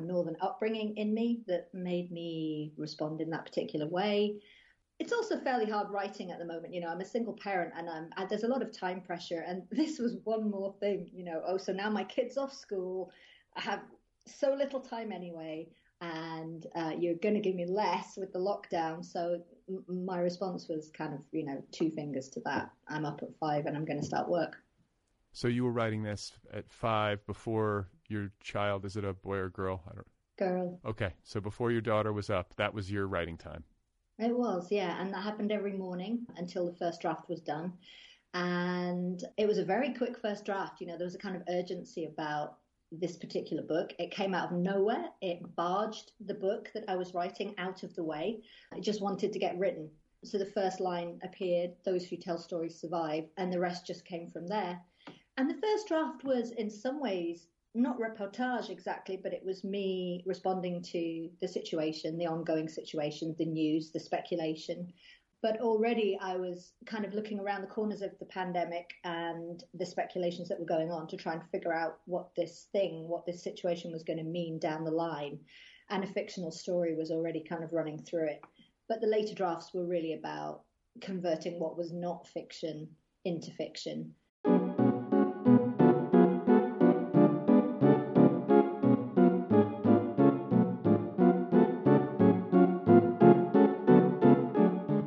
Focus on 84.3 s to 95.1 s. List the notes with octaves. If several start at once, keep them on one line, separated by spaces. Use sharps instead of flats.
F#3 B3 D4 G#4
B2 G#3 C#4 F#4
G#3 C#4 F#4
B2 G#3 B3
D3 F3 B3 F#4 A4
F#3 B3 F4 G#4
G#3 B3 F#4 A4
F3 B3 D4 F#4
D3 F3 G#3 D4
G#3 B3 D4
C#3 G#3 D4 F#4 A4
C#3 F3 G#3 B3 D4
G#3 C#4 F4 G#4
B2 G#3 C#4
F#3 B3 F4
A2 G#3 D4 G#4
A2 G#3 B3 D4 F4
C#3 G#3 C#4 F4 A4
B2 F#3 A3
A2 F3 G#3 D4
F#3 B3 F4
F3 G#3 B3 F#4 A4
C#3 G#3 D4 F#4 A4
A2 F#3 C#4 G#4
F#3 C#4 F4
A2 F3 B3 F4
C#3 F3 A3 F4 G#4
G#3 C#4 F#4 A4
D3 F#3 B3 F#4 A4
C#3 G#3 B3 F4 A4
F#3 A3 D4 G#4
D3 G#3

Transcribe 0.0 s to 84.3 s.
of northern upbringing in me that made me respond in that particular way. It's also fairly hard writing at the moment. You know, I'm a single parent and I'm, uh, there's a lot of time pressure. And this was one more thing, you know, oh, so now my kid's off school. I have so little time anyway and uh, you're going to give me less with the lockdown. So m- my response was kind of, you know, two fingers to that. I'm up at five and I'm going to start work. So you were writing this at five before your child. Is it a boy or girl? I don't. Girl. Okay, so before your daughter was up, that was your writing time. It was, yeah, and that happened every morning until the first draft was done. And it was a very quick first draft. You know, there was a kind of urgency about this particular book. It came out of nowhere. It barged the book that I was writing out of the way. I just wanted to get written. So the first line appeared, those who tell stories survive, and the rest just came from there. And the first draft was in some ways not reportage exactly, but it was me responding to the situation, the ongoing situation, the news, the speculation, but already I was kind of looking around the corners of the pandemic and the speculations that were going on to try and figure out what this thing, what this situation was going to mean down the line. And a fictional story was already kind of running through it. But the later drafts were really about converting what was not fiction into fiction